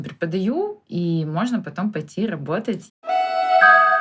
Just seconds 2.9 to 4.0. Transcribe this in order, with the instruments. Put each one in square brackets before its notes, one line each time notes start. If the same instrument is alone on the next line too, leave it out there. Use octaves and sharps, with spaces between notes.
[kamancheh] E5 F#5
[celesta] D#6 G6 G#6